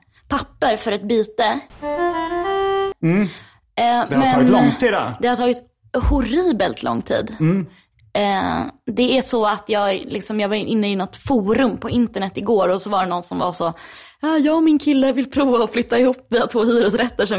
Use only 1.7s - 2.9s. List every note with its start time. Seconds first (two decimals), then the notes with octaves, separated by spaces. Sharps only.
1.82 D4
1.97 F4
2.13 E4
2.29 F4
2.44 G4